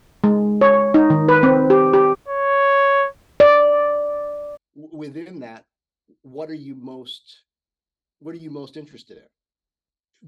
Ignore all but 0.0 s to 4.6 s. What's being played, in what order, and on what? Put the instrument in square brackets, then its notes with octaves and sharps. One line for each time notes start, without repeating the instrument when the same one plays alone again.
[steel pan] G#3
C#5
D#4
D#3
B4
C4
G4
G4
[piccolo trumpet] C#5
[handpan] D5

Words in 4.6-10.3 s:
within that, what are you most what are you most interested in?